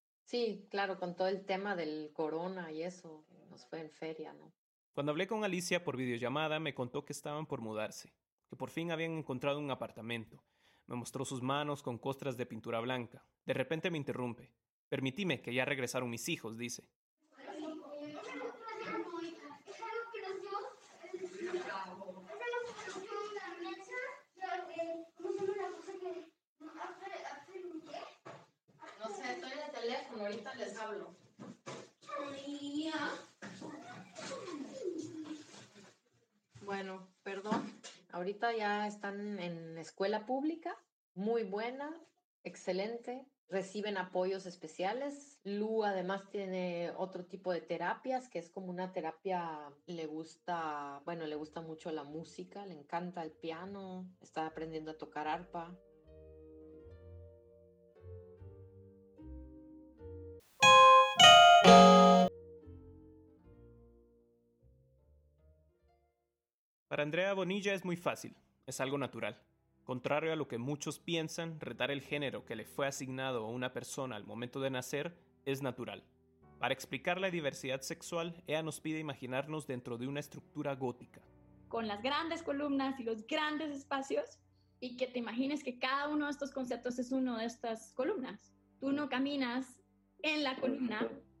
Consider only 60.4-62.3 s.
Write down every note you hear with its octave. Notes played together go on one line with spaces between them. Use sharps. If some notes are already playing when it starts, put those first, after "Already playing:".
C5 G#5
D#5 F5 F#5
F#3 A#3 G#4